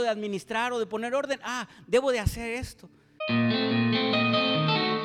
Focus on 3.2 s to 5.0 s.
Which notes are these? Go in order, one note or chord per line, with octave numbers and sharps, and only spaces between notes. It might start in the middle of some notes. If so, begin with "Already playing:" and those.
Already playing: D#5
A#2
A3 C4
A#2
A3 C4
A#2 D#5
A3 C4 D#5
D#3
A4
A3 D#4 F#4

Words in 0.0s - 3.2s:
de administrar o de poner orden. Ah, debo de hacer esto